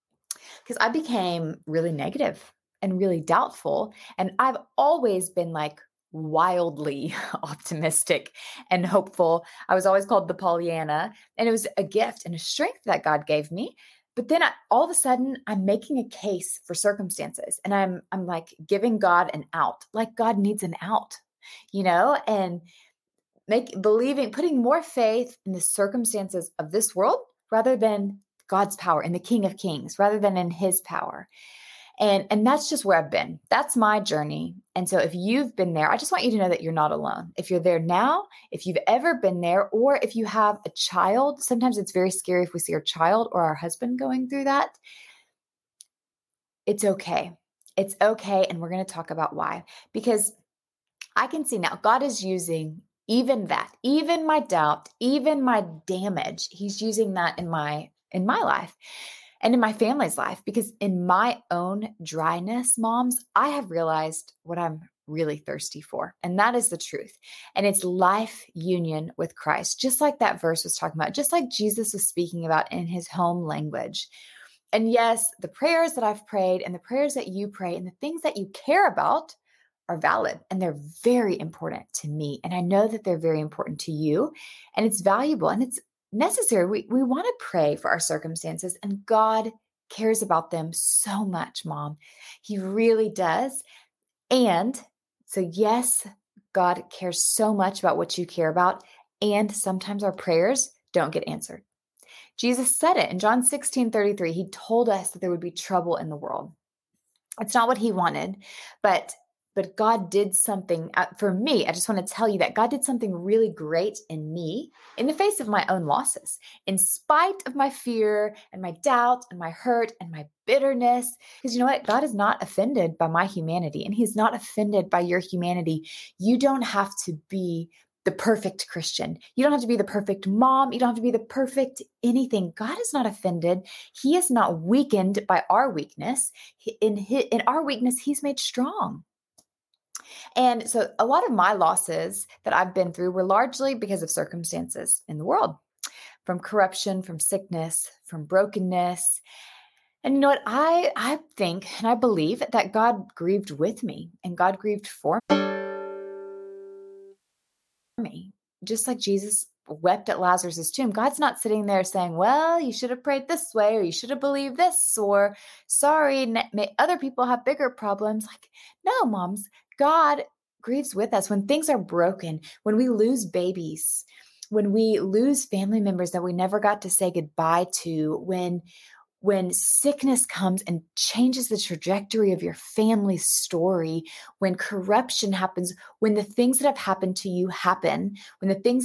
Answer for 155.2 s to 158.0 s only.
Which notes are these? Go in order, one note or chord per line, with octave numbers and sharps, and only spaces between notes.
G3 D4 A4 C#5